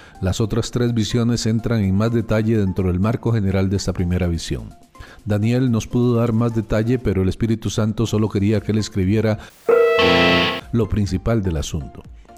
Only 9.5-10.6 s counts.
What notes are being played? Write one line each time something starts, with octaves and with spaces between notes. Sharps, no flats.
A#4 B4 E5
F2 A3 C4